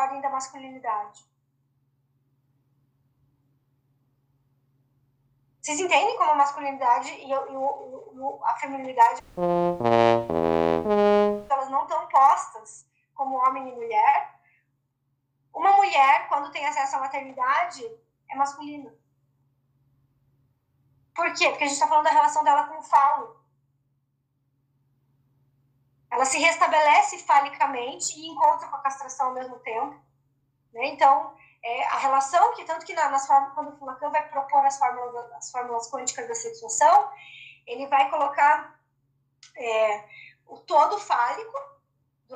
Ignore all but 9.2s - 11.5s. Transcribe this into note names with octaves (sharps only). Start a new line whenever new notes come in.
F3
A#2
E2
G#3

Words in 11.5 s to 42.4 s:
elas não estão postas como homem e mulher? Uma mulher, quando tem acesso à maternidade, é masculina. Por quê? Porque a gente está falando da relação dela com o falo ela se restabelece falicamente e encontra com a castração ao mesmo tempo. Né? Então, é, a relação que, tanto que na, nas quando o Lacan vai propor as fórmulas, as fórmulas quânticas da sexuação, ele vai colocar é, o todo fálico do